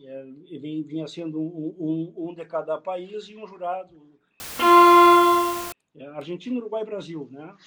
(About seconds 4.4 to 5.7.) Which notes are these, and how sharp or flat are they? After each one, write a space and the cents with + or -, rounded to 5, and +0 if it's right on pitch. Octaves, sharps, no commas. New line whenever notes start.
F4 -5 F5 -30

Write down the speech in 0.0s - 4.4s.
É, vinha sendo um, um, um de cada país e um jurado